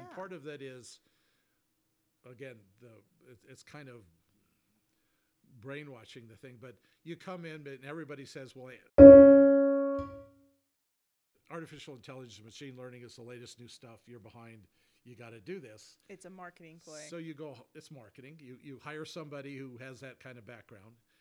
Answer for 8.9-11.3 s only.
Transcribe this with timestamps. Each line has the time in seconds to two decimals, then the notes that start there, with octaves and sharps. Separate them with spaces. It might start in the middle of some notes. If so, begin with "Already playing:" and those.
8.98 C#4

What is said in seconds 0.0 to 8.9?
and part of that is, again, the it, it's kind of brainwashing the thing. But you come in, and everybody says, "Well,